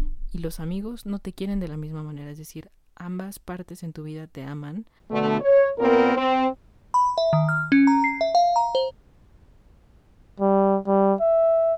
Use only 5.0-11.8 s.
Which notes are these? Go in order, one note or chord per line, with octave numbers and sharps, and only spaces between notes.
B2 D3 A3
C#5
A#2 B3 C4 A#4
C4
B5
E5
D#3
F6
C#4
A#5
C7
E5
F5
A#5
C5
G3
G3
E5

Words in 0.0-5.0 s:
y los amigos no te quieren de la misma manera, es decir, ambas partes en tu vida te aman,